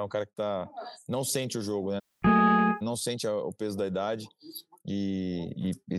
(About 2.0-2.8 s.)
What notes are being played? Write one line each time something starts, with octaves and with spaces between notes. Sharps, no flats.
F#3 A3 A#3 G#4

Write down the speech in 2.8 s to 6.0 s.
Não sente o peso da idade e,